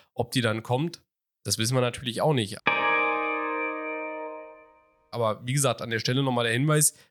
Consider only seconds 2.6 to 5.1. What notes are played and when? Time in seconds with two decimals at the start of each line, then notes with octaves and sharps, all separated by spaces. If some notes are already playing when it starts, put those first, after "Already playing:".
2.67 D#4 A#4 C5 D5 G#5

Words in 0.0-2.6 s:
Ob die dann kommt, das wissen wir natürlich auch nicht.